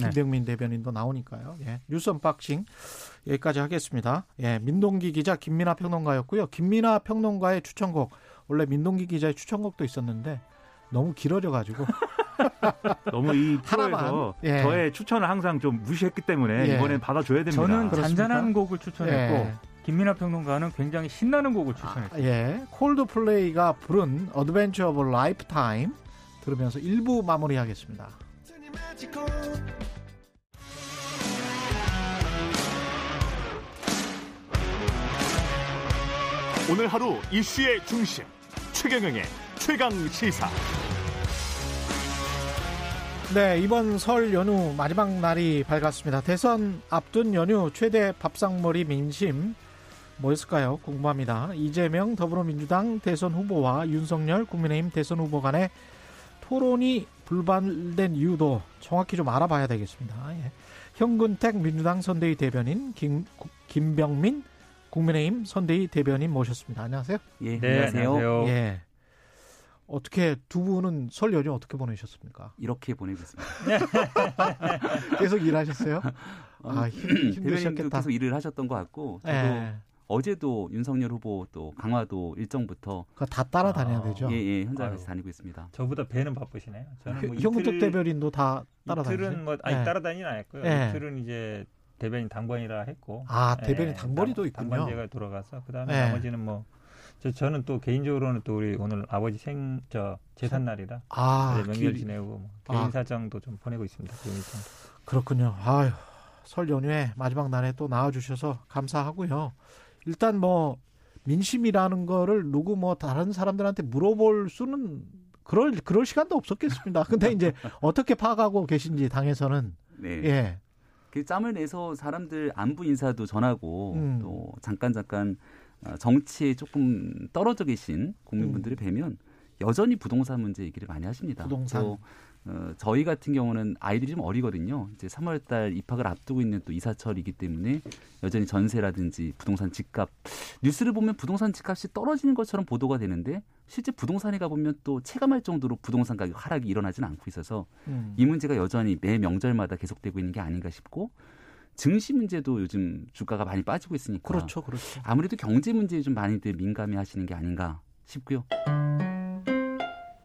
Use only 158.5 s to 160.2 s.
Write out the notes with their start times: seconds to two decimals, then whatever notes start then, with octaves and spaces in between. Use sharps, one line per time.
158.52 E5
158.66 D3
159.00 F#3
159.47 C4
159.80 F5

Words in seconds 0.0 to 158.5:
네. 김병민 대변인도 나오니까요. 예. 뉴스 unboxing 여기까지 하겠습니다. 예. 민동기 기자 김민아 평론가였고요. 김민아 평론가의 추천곡 원래 민동기 기자의 추천곡도 있었는데 너무 길어져 가지고 너무 이 하나만. 프로에서 예. 저의 추천을 항상 좀 무시했기 때문에 예. 이번엔 받아줘야 됩니다. 저는 그렇습니까? 잔잔한 곡을 추천했고 예. 김민아 평론가는 굉장히 신나는 곡을 추천했어요. 아, 예. 콜드플레이가 부른 Adventure of Lifetime 들으면서 1부 마무리하겠습니다. 오늘 하루 이슈의 중심 최경영의 최강 시사. 네, 이번 설 연휴 마지막 날이 밝았습니다. 대선 앞둔 연휴 최대 밥상머리 민심 뭐였을까요? 궁금합니다. 이재명 더불어민주당 대선 후보와 윤석열 국민의힘 대선 후보 간의 토론이 불발된 이유도 정확히 좀 알아봐야 되겠습니다. 예. 현근택 민주당 선대위 대변인 김, 김병민 국민의힘 선대위 대변인 모셨습니다. 안녕하세요. 예, 네, 안녕하세요. 안녕하세요. 예. 어떻게 두 분은 설 연휴 어떻게 보내셨습니까? 이렇게 보내고 있습니다. 계속 일하셨어요? 아, 힘, 힘드셨겠다. 계속 일을 하셨던 것 같고 저도 예. 어제도 윤석열 후보 또 강화도 일정부터 다 따라다녀야 아, 되죠. 예, 예, 현장에서 다니고 있습니다. 저보다 배는 바쁘시네요. 저는 뭐 형무적 대변인도 다 따라다니죠. 이틀은 뭐 아니 예. 따라다니는 안 했고요. 예. 이틀은 이제 대변인 당번이라 했고. 아, 대변인 예, 당번이도 있군요. 당번 제가 돌아가서 그다음에 예. 나머지는 뭐 저, 저는 또 개인적으로는 또 우리 오늘 아버지 생, 저, 재산 날이라. 아. 명절 길... 지내고, 뭐 개인 아. 사정도 좀 보내고 있습니다. 개인 사정. 그렇군요. 아유, 설 연휴에 마지막 날에 또 나와주셔서 감사하고요. 일단 뭐, 민심이라는 거를 누구 뭐 다른 사람들한테 물어볼 수는 그럴, 그럴 시간도 없었겠습니다. 근데 이제 어떻게 파악하고 계신지 당에서는. 네. 예. 그 짬을 내서 사람들 안부 인사도 전하고 음. 또 잠깐 잠깐 어, 정치에 조금 떨어져 계신 국민분들을 음. 뵈면 여전히 부동산 문제 얘기를 많이 하십니다. 부동산. 또, 어, 저희 같은 경우는 아이들이 좀 어리거든요. 이제 3월 달 입학을 앞두고 있는 또 이사철이기 때문에 여전히 전세라든지 부동산 집값 뉴스를 보면 부동산 집값이 떨어지는 것처럼 보도가 되는데 실제 부동산에 가보면 또 체감할 정도로 부동산 가격 하락이 일어나지는 않고 있어서 음. 이 문제가 여전히 매 명절마다 계속되고 있는 게 아닌가 싶고 증시 문제도 요즘 주가가 많이 빠지고 있으니까 그렇죠, 그렇죠. 아무래도 경제 문제에 좀 많이들 민감해 하시는 게 아닌가 싶고요.